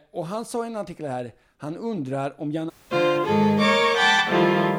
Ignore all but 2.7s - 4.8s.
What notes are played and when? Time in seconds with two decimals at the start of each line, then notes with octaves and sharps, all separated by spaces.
2.90 D3 F4 C5
3.26 G#2 D#3 G#4 A4
3.59 A#4 C#5 D#5 C#6 D6
3.97 F#5 G5 A5 B5 D6
4.30 D#3 F3 G3 A3 E4 F4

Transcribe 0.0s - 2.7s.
och han sa i en artikel här, han undrar om Jan